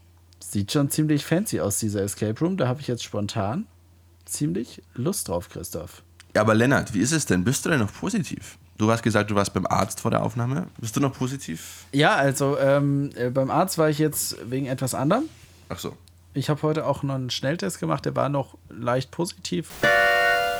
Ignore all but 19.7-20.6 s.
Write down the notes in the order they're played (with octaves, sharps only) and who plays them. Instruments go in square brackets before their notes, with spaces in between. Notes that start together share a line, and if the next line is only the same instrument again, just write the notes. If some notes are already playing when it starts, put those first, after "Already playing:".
[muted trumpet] F#4 [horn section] B4 F5 [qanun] D5